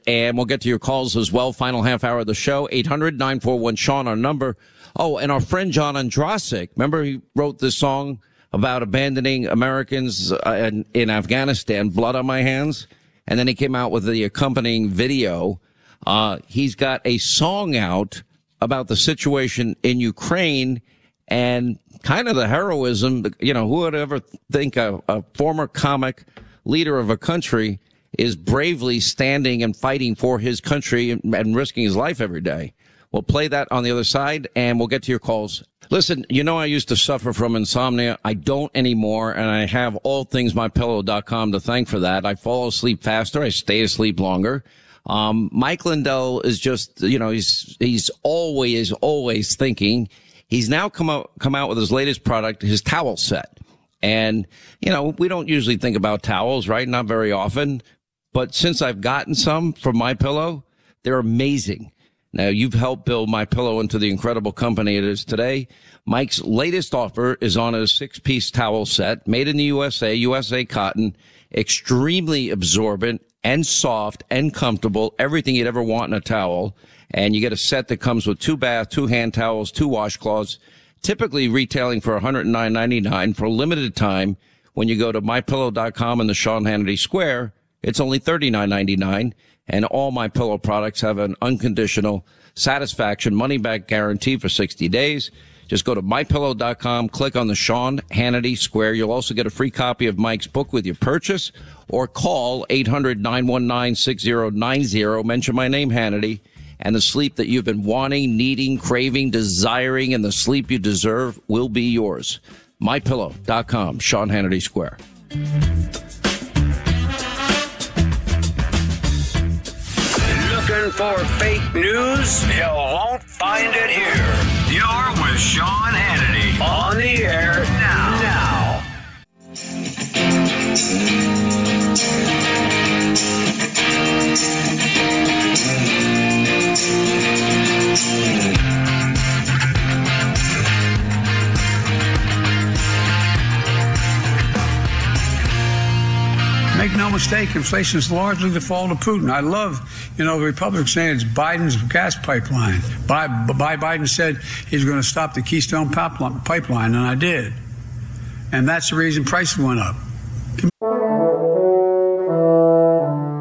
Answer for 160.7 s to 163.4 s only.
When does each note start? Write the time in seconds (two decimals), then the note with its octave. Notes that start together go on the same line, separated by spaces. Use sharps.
160.82 A3
160.91 B3
161.00 A3
161.09 D3
161.18 E3
161.31 D3
161.37 E3
161.54 F#3
162.17 F#3
162.28 E3
163.00 D3